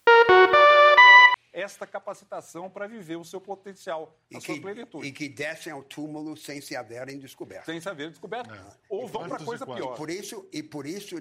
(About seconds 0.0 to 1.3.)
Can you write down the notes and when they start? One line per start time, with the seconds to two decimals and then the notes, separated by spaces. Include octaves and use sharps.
0.07 A#4
0.29 F#4
0.53 D5
0.98 B5